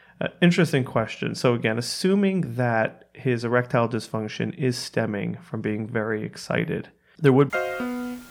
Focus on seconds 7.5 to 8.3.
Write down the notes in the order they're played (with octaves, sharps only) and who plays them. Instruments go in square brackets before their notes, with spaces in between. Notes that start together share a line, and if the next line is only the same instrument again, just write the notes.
[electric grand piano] F#4 C5 D#5 F5 F6 C7
B3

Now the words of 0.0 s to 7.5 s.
Uh, interesting question. So again, assuming that his erectile dysfunction is stemming from being very excited, There would